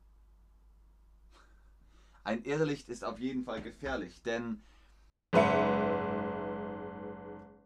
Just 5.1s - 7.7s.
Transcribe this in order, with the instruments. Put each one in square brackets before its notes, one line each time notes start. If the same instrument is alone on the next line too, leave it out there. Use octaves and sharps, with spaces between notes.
[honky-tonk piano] F#1 G#2 B4 E5 C#7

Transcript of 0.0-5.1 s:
Ein Irrlicht ist auf jeden Fall gefährlich, denn